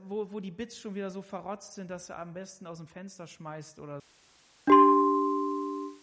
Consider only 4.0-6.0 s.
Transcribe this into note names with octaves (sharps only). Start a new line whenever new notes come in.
D4 G4 C6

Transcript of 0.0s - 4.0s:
wo, wo die Bits schon wieder so verrotzt sind, dass du am besten aus dem Fenster schmeißt oder